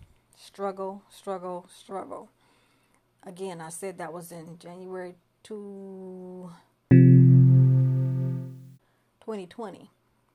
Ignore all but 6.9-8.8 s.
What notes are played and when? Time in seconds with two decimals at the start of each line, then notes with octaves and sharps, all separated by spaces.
6.91 C3 F3